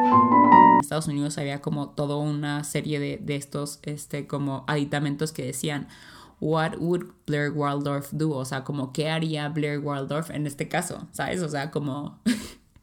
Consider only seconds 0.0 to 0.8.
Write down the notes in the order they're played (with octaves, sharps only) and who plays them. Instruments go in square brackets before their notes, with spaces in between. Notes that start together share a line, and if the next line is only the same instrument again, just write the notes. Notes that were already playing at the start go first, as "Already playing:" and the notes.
Already playing: [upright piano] B3 [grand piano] A5
[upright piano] A#2 [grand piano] C6
[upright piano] D4 [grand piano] B5
[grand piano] B5
[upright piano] F#3 [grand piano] A#5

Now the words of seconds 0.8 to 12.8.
Estados Unidos había como toda una serie de, de estos este como aditamentos que decían what would Blair Waldorf do o sea como qué haría Blair Waldorf en este caso sabes o sea como